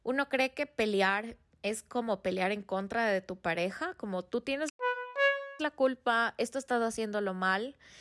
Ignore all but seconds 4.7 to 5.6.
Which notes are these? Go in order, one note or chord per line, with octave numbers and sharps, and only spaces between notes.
B4
C#5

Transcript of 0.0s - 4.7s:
Uno cree que pelear es como pelear en contra de tu pareja, como tú tienes